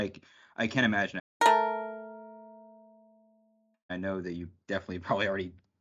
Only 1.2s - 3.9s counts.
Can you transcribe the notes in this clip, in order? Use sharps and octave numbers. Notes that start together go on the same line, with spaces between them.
A3 A#4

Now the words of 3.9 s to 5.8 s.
I know that you definitely probably already